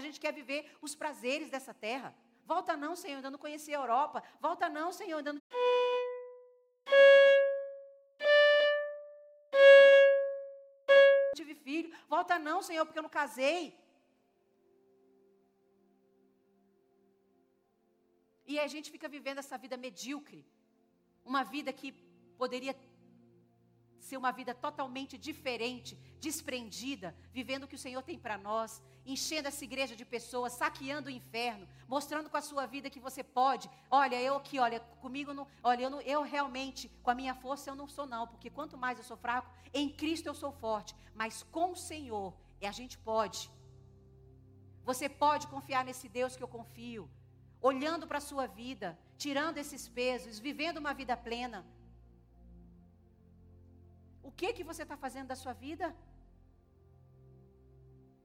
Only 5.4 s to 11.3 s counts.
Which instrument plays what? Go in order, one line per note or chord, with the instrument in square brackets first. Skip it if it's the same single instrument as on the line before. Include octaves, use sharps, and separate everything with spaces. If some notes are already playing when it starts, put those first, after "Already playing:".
[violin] B4
C#5
D5
C#5
C#5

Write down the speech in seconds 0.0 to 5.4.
a gente quer viver os prazeres dessa terra. Volta não, Senhor, ainda não conheci a Europa. Volta não, Senhor, ainda não